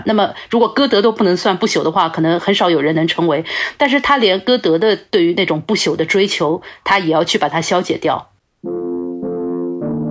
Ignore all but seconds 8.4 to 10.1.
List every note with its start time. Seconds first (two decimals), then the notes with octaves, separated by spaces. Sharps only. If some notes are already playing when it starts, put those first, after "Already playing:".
8.63 F3 C4 F4 A4
9.22 F3 C4 F4 A4
9.80 D#3 A#3 D4 A4 D5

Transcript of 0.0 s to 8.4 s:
那么，如果歌德都不能算不朽的话，可能很少有人能成为。但是他连歌德的对于那种不朽的追求，他也要去把它消解掉。